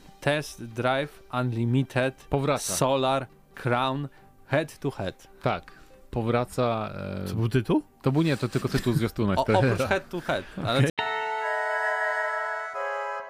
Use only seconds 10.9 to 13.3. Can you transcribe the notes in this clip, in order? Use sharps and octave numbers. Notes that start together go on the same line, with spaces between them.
A4 E5 F#5 A#5
D#5 B5 G#6
G#4 C5 C#5 E5 G#5 B5